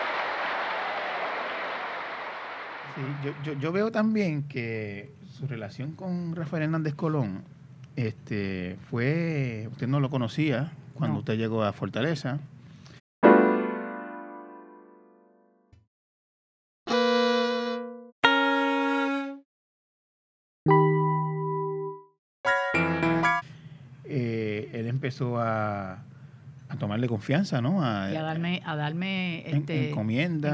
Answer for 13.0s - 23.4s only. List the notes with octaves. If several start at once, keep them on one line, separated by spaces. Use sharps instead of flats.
G3 A3 B3 D4 F4 F#4
A#3 B4
C#4 A#4
D#3 G4 B5
C#5 F#5 B5 F6 G#6 A#6
F2 E3 D7 E7
B1 E3 E4 D7
F5 B5 D6 F6 G#6 C#7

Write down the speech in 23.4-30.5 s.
Eh, él empezó a, a tomarle confianza, ¿no? A, y a darme, a darme en- este, encomienda.